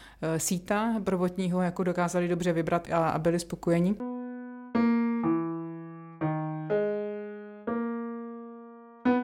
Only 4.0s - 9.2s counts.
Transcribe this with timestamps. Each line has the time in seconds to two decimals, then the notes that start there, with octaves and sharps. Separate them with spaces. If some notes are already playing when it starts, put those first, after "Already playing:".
Already playing: B3
4.75 A#3
5.23 E3
6.21 D#3
6.70 G#3
7.67 A#3
9.05 B3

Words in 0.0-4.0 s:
eh, síta prvotního jako dokázali dobře vybrat a, a byli spokojeni.